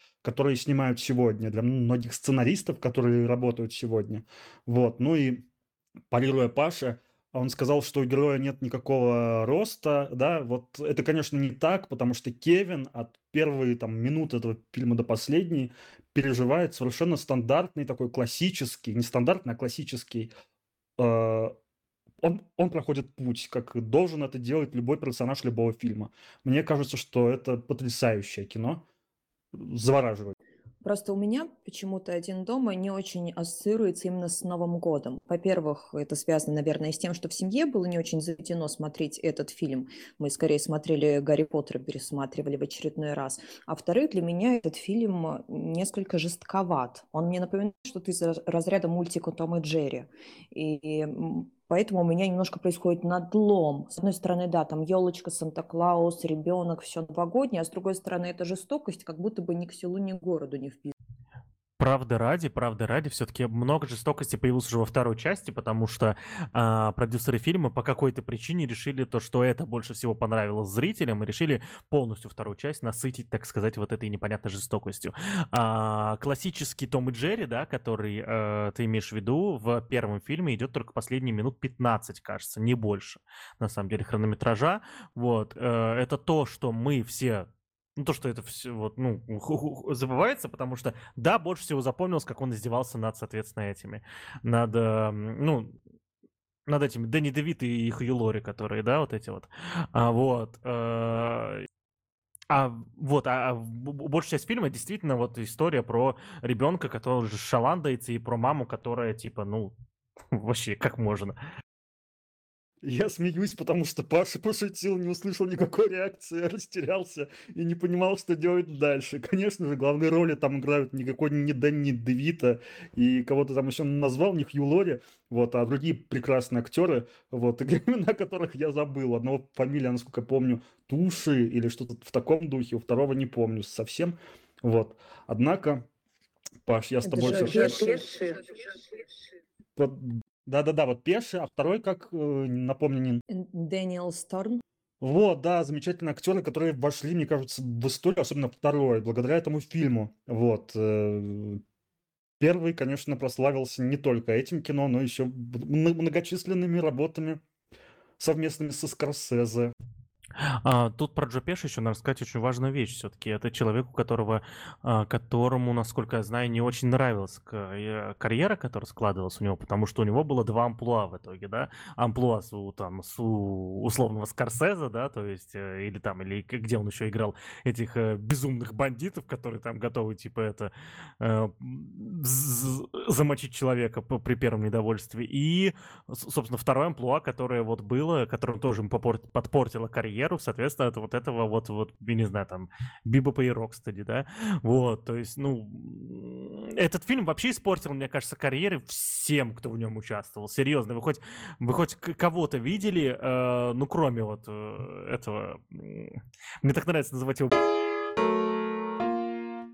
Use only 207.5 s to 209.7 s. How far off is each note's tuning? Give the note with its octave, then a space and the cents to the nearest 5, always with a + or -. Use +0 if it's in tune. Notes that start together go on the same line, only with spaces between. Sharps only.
E4 +40 G#4 +0 D5 +0
F#3 +0 A3 -10 A#4 -5
A#3 +0 F4 +0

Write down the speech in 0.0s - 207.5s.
которые снимают сегодня, для многих сценаристов, которые работают сегодня. Вот. Ну и парируя Паша, он сказал, что у героя нет никакого роста, да, вот это, конечно, не так, потому что Кевин от первой там минуты этого фильма до последней переживает совершенно стандартный такой классический, не стандартный, а классический э, он, он проходит путь, как должен это делать любой персонаж любого фильма. Мне кажется, что это потрясающее кино завораживает. Просто у меня почему-то «Один дома» не очень ассоциируется именно с Новым годом. Во-первых, это связано, наверное, с тем, что в семье было не очень заведено смотреть этот фильм. Мы скорее смотрели «Гарри Поттера», пересматривали в очередной раз. А во-вторых, для меня этот фильм несколько жестковат. Он мне напоминает что-то из разряда мультика «Том и Джерри». И Поэтому у меня немножко происходит надлом. С одной стороны, да, там елочка, Санта-Клаус, ребенок, все новогоднее, а с другой стороны, это жестокость, как будто бы ни к селу, ни к городу не вписано. Правда ради, правда ради, все-таки много жестокости появилось уже во второй части, потому что э, продюсеры фильма по какой-то причине решили то, что это больше всего понравилось зрителям, и решили полностью вторую часть насытить, так сказать, вот этой непонятной жестокостью. А, классический Том и Джерри, да, который э, ты имеешь в виду, в первом фильме идет только последние минут 15, кажется, не больше, на самом деле, хронометража. Вот, э, это то, что мы все ну, то, что это все вот, ну, забывается, потому что, да, больше всего запомнилось, как он издевался над, соответственно, этими, над, э, ну, над этими Дэнни Девит и их Юлори, которые, да, вот эти вот. А, вот. Э, а вот, а, а большая часть фильма действительно вот история про ребенка, который шаландается, и про маму, которая типа, ну, вообще, как можно. Я смеюсь, потому что Паша пошутил, не услышал никакой реакции, растерялся и не понимал, что делать дальше. Конечно же, главные роли там играют никакой не Дэнни Девита и кого-то там еще назвал, не Хью Лори, вот, а другие прекрасные актеры, вот, имена которых я забыл. Одного фамилия, насколько помню, Туши или что-то в таком духе, у второго не помню совсем, вот. Однако, Паш, я с тобой... Под... Да-да-да, вот первый, а второй, как, э, напомни, Нин? Дэниел Сторн. Вот, да, замечательные актеры, которые вошли, мне кажется, в историю, особенно второй, благодаря этому фильму. Вот. Э, первый, конечно, прославился не только этим кино, но еще многочисленными работами совместными со Скорсезе. А, тут про Джо Пеш еще надо сказать очень важную вещь все-таки. Это человек, у которого, а, которому, насколько я знаю, не очень нравилась э, карьера, которая складывалась у него, потому что у него было два амплуа в итоге, да. Амплуа с, у, там, с условного Скорсеза, да, то есть, э, или там, или где он еще играл этих э, безумных бандитов, которые там готовы, типа, это, замочить человека при первом недовольстве. И, собственно, второе амплуа, которое вот было, которым тоже подпортило карьеру, карьеру, соответственно, от вот этого вот, вот, я не знаю, там, Бибопа и Рокстеди, да, вот, то есть, ну, этот фильм вообще испортил, мне кажется, карьеры всем, кто в нем участвовал, серьезно, вы хоть, вы хоть кого-то видели, э, ну, кроме вот э, этого, мне так нравится называть его